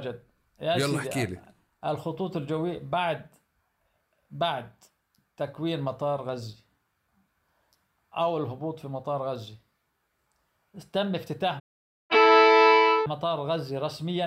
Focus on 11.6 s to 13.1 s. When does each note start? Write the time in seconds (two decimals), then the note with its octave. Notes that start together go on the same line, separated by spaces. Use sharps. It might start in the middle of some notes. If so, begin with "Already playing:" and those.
12.12 E4 A4